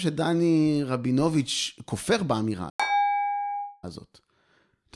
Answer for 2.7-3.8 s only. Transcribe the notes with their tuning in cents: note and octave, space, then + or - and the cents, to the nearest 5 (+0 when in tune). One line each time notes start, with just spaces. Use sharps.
G#5 -35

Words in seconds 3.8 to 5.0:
הזאת. זאת